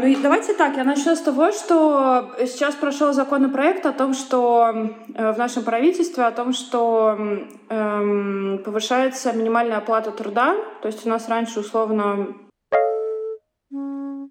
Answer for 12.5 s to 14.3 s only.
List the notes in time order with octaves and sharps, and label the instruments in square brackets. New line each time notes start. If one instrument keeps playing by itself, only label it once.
[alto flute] A4 [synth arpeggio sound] C#5 D#5 F5
[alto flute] C#4